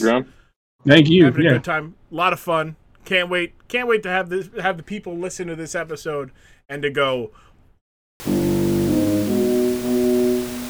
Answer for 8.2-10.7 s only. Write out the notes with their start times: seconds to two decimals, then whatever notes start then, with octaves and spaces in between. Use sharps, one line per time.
8.25 G1
8.88 G#2
9.27 B2
9.83 B2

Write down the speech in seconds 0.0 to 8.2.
you, Grumm. Thank you. having a good time. A lot of fun. Can't wait. Can't wait to have this have the people listen to this episode and to go.